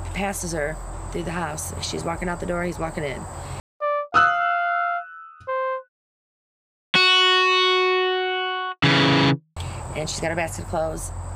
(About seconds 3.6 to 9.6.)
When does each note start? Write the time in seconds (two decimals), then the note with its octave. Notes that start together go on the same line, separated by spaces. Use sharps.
3.81 D5
4.14 F5 D#6 E6 F#6
5.48 C5
6.95 F#4
8.84 C#3 E3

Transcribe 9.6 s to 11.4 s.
and she's got her basket of clothes.